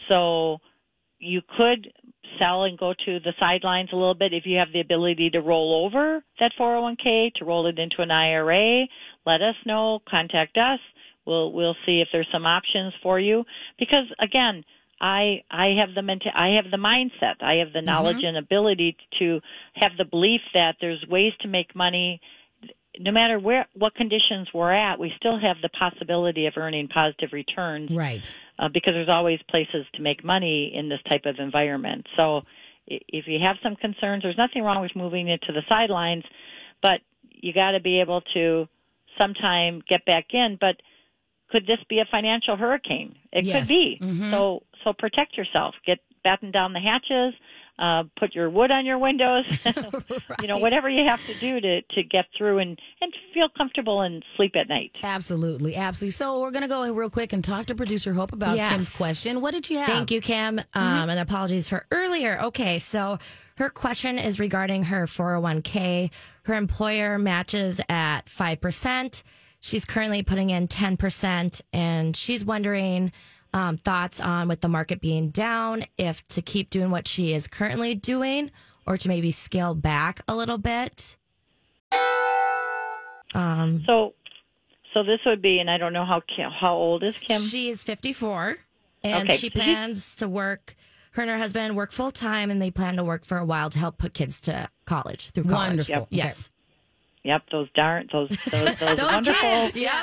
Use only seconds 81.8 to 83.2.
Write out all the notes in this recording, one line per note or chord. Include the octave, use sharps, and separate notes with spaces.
F#4 A4 B4 G5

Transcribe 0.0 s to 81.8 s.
So you could sell and go to the sidelines a little bit if you have the ability to roll over that 401k to roll it into an IRA. Let us know. Contact us. We'll we'll see if there's some options for you because again. I I have the menta- I have the mindset. I have the knowledge and ability to have the belief that there's ways to make money no matter where what conditions we're at, we still have the possibility of earning positive returns Right. uh, because there's always places to make money in this type of environment. So if you have some concerns, there's nothing wrong with moving it to the sidelines, but you got to be able to sometime get back in. But could this be a financial hurricane? It Yes. could be. Mhm. So so protect yourself. Get batten down the hatches. Uh, put your wood on your windows. You know, whatever you have to do to to get through and and feel comfortable and sleep at night. Absolutely, absolutely. So we're gonna go real quick and talk to producer Hope about Yes. Kim's question. What did you have? Thank you, Kim. Um, And apologies for earlier. Okay, so her question is regarding her 401k. Her employer matches at 5%. She's currently putting in 10%, and she's wondering um, thoughts on with the market being down, if to keep doing what she is currently doing or to maybe scale back a little bit.